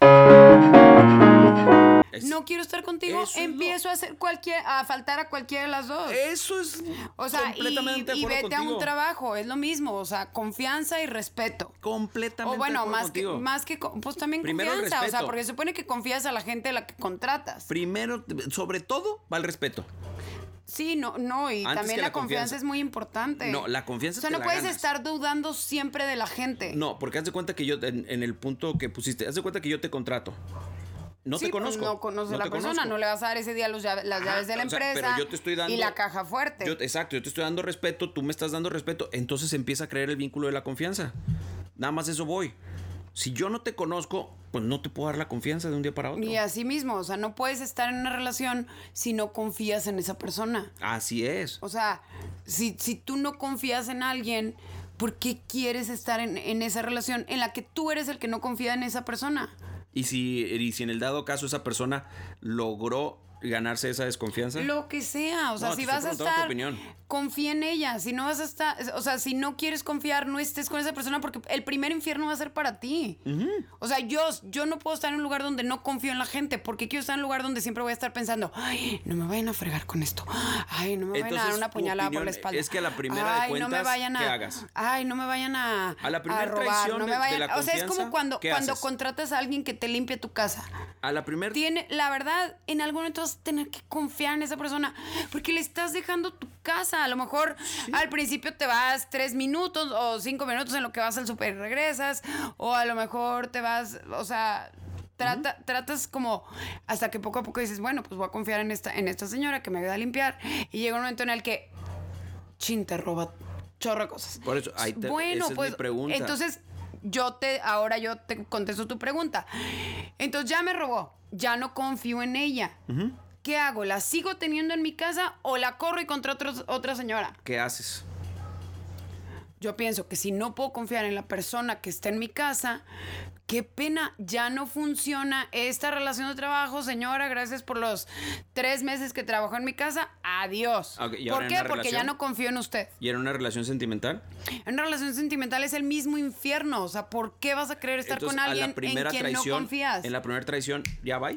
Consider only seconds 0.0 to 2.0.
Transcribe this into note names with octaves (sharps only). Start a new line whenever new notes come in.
C#3
G#3 C#4
D#3
A#3 C#4 F#4
A#2
G#3 D#4 G#4
G#3
D#4 F#4 B4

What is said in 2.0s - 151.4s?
Es- no quiero estar contigo, empiezo a hacer cualquier, a faltar a cualquiera de las dos. Eso es o sea, y, completamente y acuerdo vete a un trabajo, es lo mismo, o sea, confianza y respeto. Completamente. O bueno, más que, más que, pues también Primero confianza, o sea, porque se supone que confías a la gente a la que contratas. Primero, sobre todo, va el respeto. Sí, no, no, y Antes también la, la confianza. confianza. es muy importante. No, la confianza O sea, te no la puedes ganas. estar dudando siempre de la gente. No, porque haz de cuenta que yo, en, en el punto que pusiste, haz de cuenta que yo te contrato. No Sí, te pues, conozco. no conoce a la persona, conozco. no le vas a dar ese día los llave- las Ajá, llaves de la sea, empresa. pero yo te estoy dando. Y la caja fuerte. Yo- exacto, yo te estoy dando respeto, tú me estás dando respeto, entonces empieza a creer el vínculo de la confianza. Nada más eso voy. Si yo no te conozco, pues no te puedo dar la confianza de un día para otro. Y así mismo, o sea, no puedes estar en una relación si no confías en esa persona. Así es. O sea, si, si tú no confías en alguien, ¿por qué quieres estar en, en esa relación en la que tú eres el que no confía en esa persona? Y si, y si en el dado caso esa persona logró ganarse esa desconfianza. Lo que sea, o sea, No, si vas a estar, opinión. confía en ella. Si no vas a estar, o sea, si no quieres confiar, no estés con esa persona porque el primer infierno va a ser para ti. O sea, yo, yo no puedo estar en un lugar donde no confío en la gente porque quiero estar en un lugar donde siempre voy a estar pensando, ay, no me vayan a fregar con esto. Ay, no me vayan a dar una puñalada por la espalda. es que a la primera de ay, no me cuentas, vayan a, ¿qué hagas? Ay, no me vayan a, A la primera robar, traición no de- me de vayan. la o sea, es como cuando, ¿qué cuando haces? contratas a alguien que te limpie tu casa A la primera. tiene, la verdad, en algún momento vas a tener que confiar en esa persona porque le estás dejando tu casa. A lo mejor al principio te vas tres minutos o cinco minutos en lo que vas al super y regresas, o a lo mejor te vas, o sea. Trata, Tratas como hasta que poco a poco dices, bueno, pues voy a confiar en esta, en esta señora que me ayuda a limpiar. Y llega un momento en el que, chin, te roba chorro de cosas. Por eso, ahí te- bueno, esa es pues mi pregunta. entonces yo te, ahora yo te contesto tu pregunta. Entonces ya me robó, ya no confío en ella. ¿Qué hago? ¿La sigo teniendo en mi casa o la corro y contra otros- otra señora? ¿Qué haces? Yo pienso que si no puedo confiar en la persona que está en mi casa, qué pena, ya no funciona esta relación de trabajo, señora, gracias por los tres meses que trabajó en mi casa, adiós. Ok, ¿y ahora ¿Por qué? Porque ya no confío en usted. ¿Y era una relación sentimental? En una relación sentimental es el mismo infierno. O sea, ¿por qué vas a querer estar Entonces, con alguien en quien traición, no confías? En la primera traición, ¿ya va?